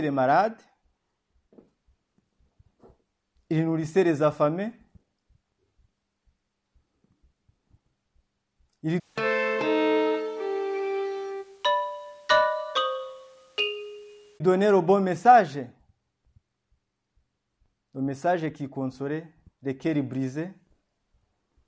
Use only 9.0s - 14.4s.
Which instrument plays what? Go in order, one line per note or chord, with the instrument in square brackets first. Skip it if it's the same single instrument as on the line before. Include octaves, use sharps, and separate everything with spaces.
[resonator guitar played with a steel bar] A3 [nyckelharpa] A4 C5
[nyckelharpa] D#4 [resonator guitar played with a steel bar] A4
[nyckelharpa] G4
[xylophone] D5 B5
D5 D#5 B5 D6 F#6 A#6
C5 C#6 D#6 F#7
G#4 D#7 F7